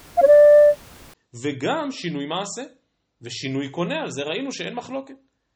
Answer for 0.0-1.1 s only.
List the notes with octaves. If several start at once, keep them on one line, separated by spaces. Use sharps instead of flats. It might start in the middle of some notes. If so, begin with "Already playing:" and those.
F5
C#5
D5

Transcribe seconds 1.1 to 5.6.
וגם שינוי מעשה. ושינוי קונה, על זה ראינו שאין מחלוקת.